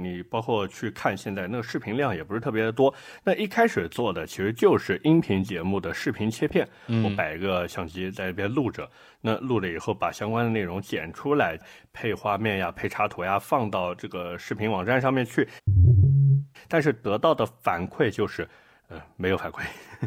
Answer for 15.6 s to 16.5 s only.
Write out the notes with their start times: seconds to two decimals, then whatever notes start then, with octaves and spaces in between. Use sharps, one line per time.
15.67 G#2
15.76 F2
15.85 B2
15.94 G2
16.03 C#3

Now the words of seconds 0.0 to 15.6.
你包括去看现在那个视频量也不是特别的多。那一开始做的其实就是音频节目的视频切片，嗯我摆一个相机在那边录着，那录了以后把相关的内容剪出来，配画面呀、配插图呀，放到这个视频网站上面去。